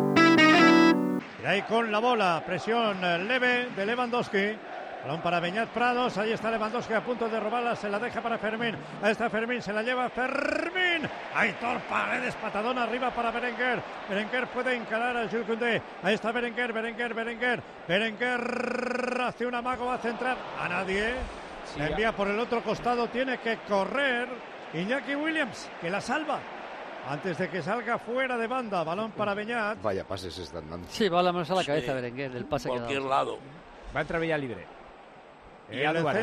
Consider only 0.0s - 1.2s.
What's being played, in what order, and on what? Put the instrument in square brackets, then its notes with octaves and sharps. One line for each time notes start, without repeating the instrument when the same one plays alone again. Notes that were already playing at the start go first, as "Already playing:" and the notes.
Already playing: [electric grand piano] D3 G3 B3 D4 G4
[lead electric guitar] E4
D#4
F4
[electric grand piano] F#3 B3 D4 [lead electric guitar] E4